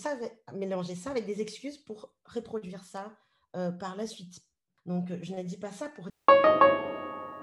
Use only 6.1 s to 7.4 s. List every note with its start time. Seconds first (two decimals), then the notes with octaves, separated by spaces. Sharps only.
6.28 C#5
6.44 D#5
6.61 C#5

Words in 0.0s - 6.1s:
ça, avec, mélanger ça avec des excuses pour reproduire ça par la suite. Donc, je ne dis pas ça pour